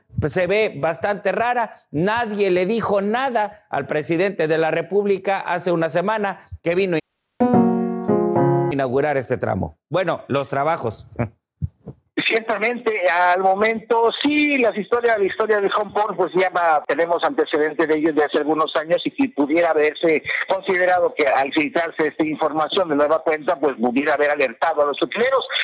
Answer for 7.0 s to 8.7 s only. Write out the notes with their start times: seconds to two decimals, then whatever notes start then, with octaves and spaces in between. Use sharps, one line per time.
7.40 B3
7.53 F#3 A#3
8.08 F3 G#3
8.36 C#3 F3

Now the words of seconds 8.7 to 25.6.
inaugurar este tramo. Bueno, los trabajos. ciertamente al momento sí las historias la historia de Hong Kong pues ya tenemos antecedentes de ellos de hace algunos años y que pudiera haberse considerado que al filtrarse esta información de nueva cuenta pues pudiera haber alertado a los hoteleros